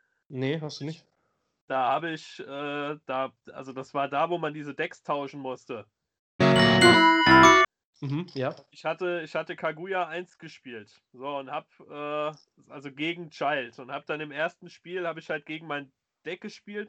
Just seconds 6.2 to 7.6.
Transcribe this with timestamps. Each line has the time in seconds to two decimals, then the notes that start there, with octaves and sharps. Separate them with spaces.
6.40 C#3 F#3 A#3 E5
6.56 D2 A#2 A#6 F#7
6.81 G2 B2 F4 F#6 C7 F#7
6.94 E4 B5
7.26 C2 E4 F6 A6
7.43 F#4 E5 D6 C#7